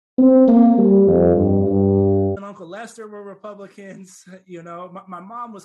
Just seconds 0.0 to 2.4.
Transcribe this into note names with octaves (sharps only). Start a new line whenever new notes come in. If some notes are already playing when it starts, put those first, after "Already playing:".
C4
A#3
G3
F2
G2
G2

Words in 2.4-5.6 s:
and Uncle Lester were Republicans. You know, my, my mom was